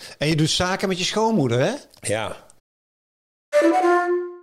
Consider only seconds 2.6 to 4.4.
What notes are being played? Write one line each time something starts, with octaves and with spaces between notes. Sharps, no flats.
D5
E4
F#5
F4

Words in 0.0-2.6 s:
En je doet zaken met je schoonmoeder, hè? Ja.